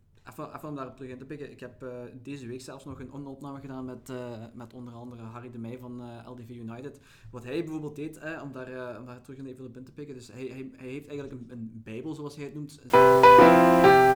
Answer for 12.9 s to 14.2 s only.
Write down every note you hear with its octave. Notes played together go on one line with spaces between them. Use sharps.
C3 B4
B4
F3 C4 E4
C3 G4